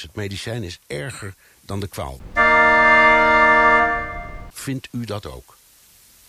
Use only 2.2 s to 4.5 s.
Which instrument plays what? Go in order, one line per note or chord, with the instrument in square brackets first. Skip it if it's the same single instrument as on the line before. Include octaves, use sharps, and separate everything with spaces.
[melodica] A#3 D#4 D5 F5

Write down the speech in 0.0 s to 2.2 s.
Het medicijn is erger dan de kwaal.